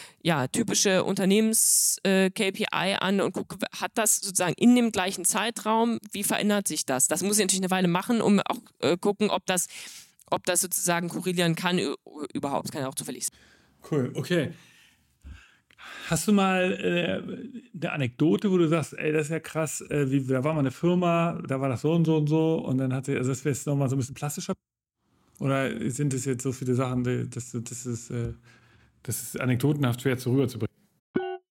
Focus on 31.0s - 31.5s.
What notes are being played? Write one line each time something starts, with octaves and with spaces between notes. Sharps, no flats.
F#4 F5 G5